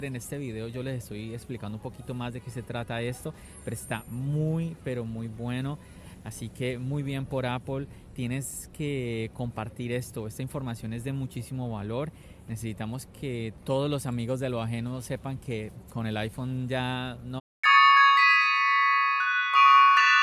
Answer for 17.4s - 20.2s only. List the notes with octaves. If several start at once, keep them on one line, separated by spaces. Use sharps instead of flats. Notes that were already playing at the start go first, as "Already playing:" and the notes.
C#6 D#6 G#6 A6 C#7
C#6 G#6
B6 D#7
F#6
C#6 D#6 D7
D6 F#6 A6 B6 E7 F7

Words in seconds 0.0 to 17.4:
En este video yo les estoy explicando un poquito más de qué se trata esto, pero está muy, pero muy bueno. Así que muy bien por Apple, tienes que compartir esto, esta información es de muchísimo valor. Necesitamos que todos los amigos de lo ajeno sepan que con el iPhone ya no